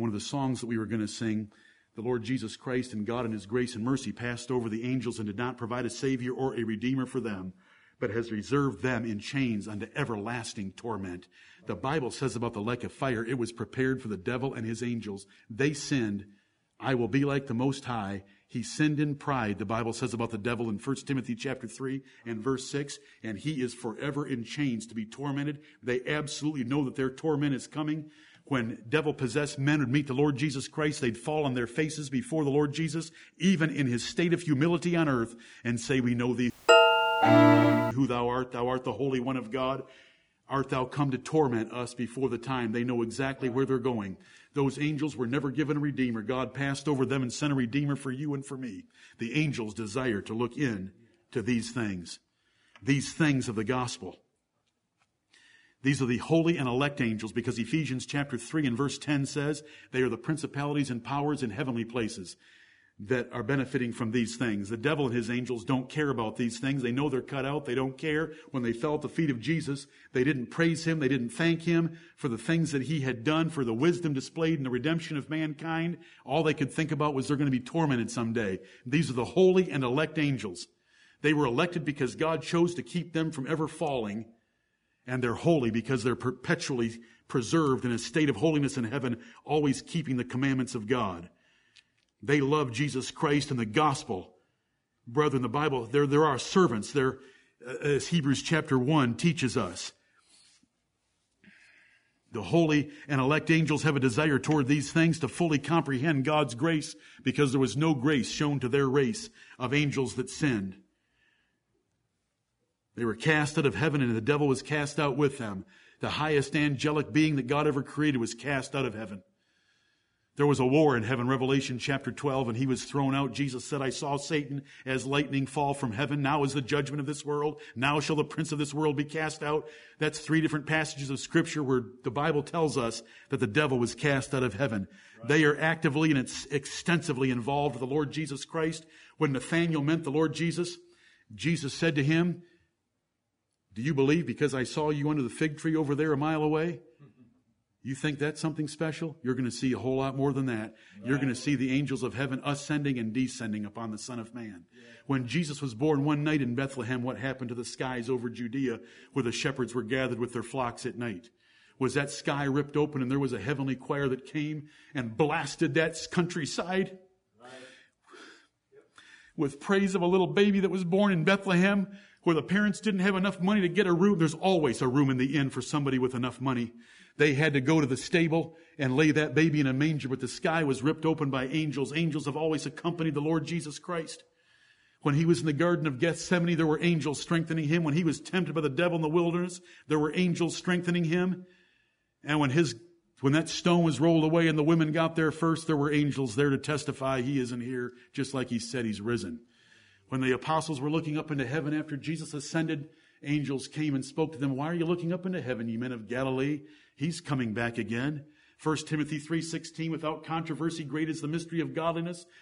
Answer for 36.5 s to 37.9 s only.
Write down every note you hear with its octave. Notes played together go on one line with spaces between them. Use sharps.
A#4 E5 A5 F6 F7
A#2 D4 E4 G5